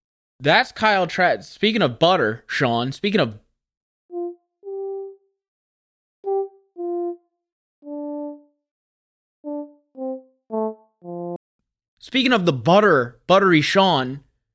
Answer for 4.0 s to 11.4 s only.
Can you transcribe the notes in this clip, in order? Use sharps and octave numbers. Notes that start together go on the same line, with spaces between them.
F4
G4
G4
F4
D4
D4
C4
A3
F3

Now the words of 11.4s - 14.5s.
speaking of the butter, buttery Sean,